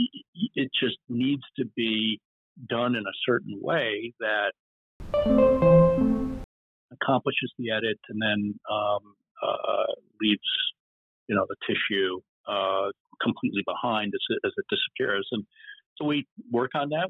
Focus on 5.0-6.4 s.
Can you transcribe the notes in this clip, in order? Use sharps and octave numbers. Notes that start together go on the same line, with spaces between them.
D5
A3 C4
C5
E3 C5
A3 C4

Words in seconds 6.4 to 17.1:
accomplishes the edit and then um, uh, leaves, you know, the tissue uh, completely behind as it, as it disappears. And so we work on that.